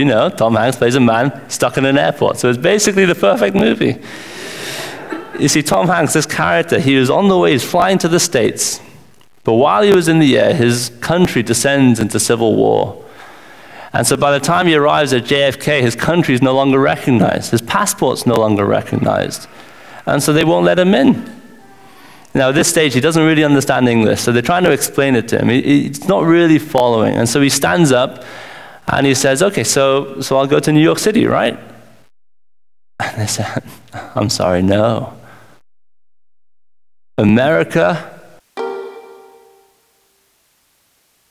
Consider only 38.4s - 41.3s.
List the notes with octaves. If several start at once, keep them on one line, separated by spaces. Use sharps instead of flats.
G4 A#4